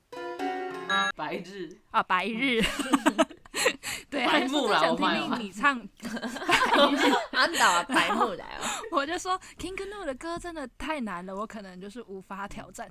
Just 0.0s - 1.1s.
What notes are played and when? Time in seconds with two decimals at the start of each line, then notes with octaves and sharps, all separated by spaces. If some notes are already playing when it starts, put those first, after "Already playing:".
0.12 F4 B4
0.39 C#4 F#4 G4
0.70 F3 G#4
0.90 G3 G#6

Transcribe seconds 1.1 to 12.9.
白日啊，白日。对，白木啦，想听听你唱。安导啊，白木来了。我就说 King Gnu 的歌真的太难了，我可能就是无法挑战。